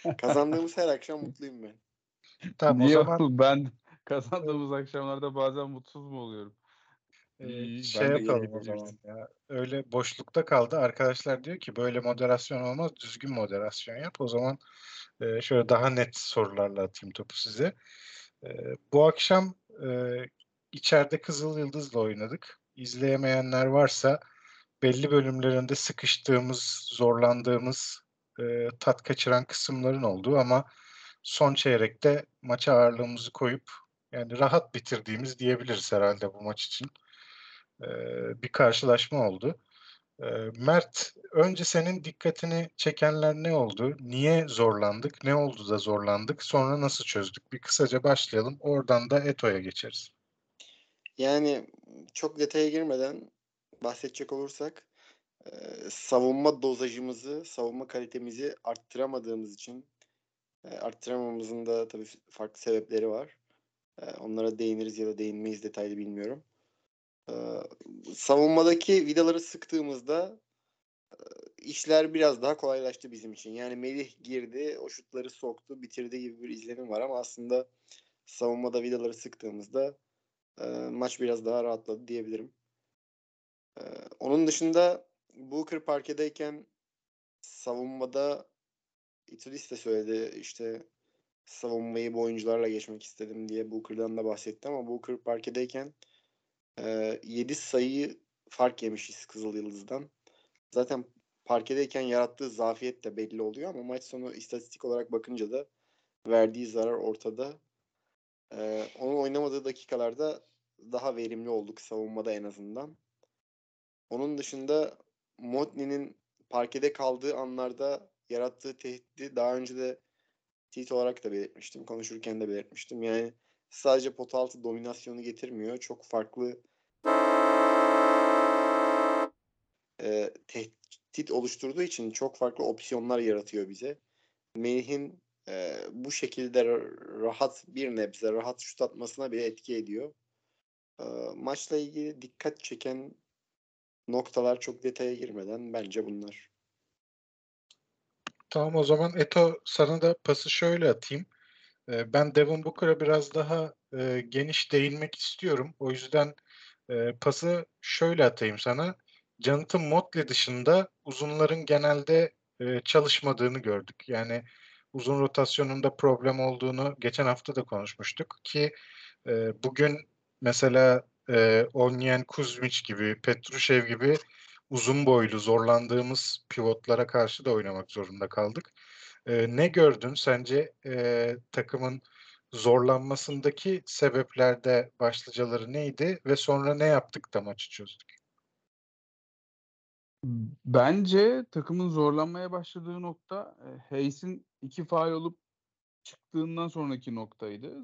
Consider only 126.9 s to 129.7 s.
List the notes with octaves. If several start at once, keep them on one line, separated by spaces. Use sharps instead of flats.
C#4 D#4 E4 A4 C5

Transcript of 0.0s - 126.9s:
Kazandığımız her akşam mutluyum ben. Tamam Niye o zaman ben kazandığımız akşamlarda bazen mutsuz mu oluyorum? Ee, şey yapalım o zaman ya. Öyle boşlukta kaldı. Arkadaşlar diyor ki böyle moderasyon olmaz. Düzgün moderasyon yap. O zaman e, şöyle daha net sorularla atayım topu size. E, bu akşam e, içeride Kızıl Yıldız'la oynadık. İzleyemeyenler varsa belli bölümlerinde sıkıştığımız, zorlandığımız, e, tat kaçıran kısımların olduğu ama son çeyrekte maça ağırlığımızı koyup yani rahat bitirdiğimiz diyebiliriz herhalde bu maç için. E, bir karşılaşma oldu. E, Mert, önce senin dikkatini çekenler ne oldu? Niye zorlandık? Ne oldu da zorlandık? Sonra nasıl çözdük? Bir kısaca başlayalım. Oradan da Eto'ya geçeriz. Yani çok detaya girmeden bahsedecek olursak savunma dozajımızı, savunma kalitemizi arttıramadığımız için arttıramamızın da tabii farklı sebepleri var. Onlara değiniriz ya da değinmeyiz detaylı bilmiyorum. Savunmadaki vidaları sıktığımızda işler biraz daha kolaylaştı bizim için. Yani Melih girdi, o şutları soktu, bitirdi gibi bir izlenim var ama aslında savunmada vidaları sıktığımızda maç biraz daha rahatladı diyebilirim. Ee, onun dışında Booker parkedeyken savunmada Ituris de söyledi işte savunmayı bu oyuncularla geçmek istedim diye Booker'dan da bahsetti ama Booker parkedeyken e, 7 sayı fark yemişiz Kızıl Yıldız'dan. Zaten parkedeyken yarattığı zafiyet de belli oluyor ama maç sonu istatistik olarak bakınca da verdiği zarar ortada. Ee, onun oynamadığı dakikalarda daha verimli olduk savunmada en azından. Onun dışında Motni'nin parkede kaldığı anlarda yarattığı tehdidi daha önce de tehdit olarak da belirtmiştim. Konuşurken de belirtmiştim. Yani sadece pot altı dominasyonu getirmiyor. Çok farklı